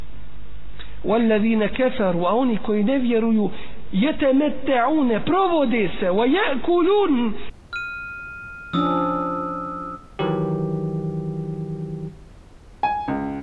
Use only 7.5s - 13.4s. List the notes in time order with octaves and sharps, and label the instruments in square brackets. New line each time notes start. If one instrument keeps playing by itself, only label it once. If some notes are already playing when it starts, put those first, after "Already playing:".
[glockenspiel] F6 D#7
[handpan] F3 C#4 D4 [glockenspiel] D#6 E6
[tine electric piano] D#3 E3 F#3 G4
[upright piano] G#5
C#2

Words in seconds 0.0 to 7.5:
والذين كفروا a oni koji ne vjeruju يتمتعون provode se ويأكلون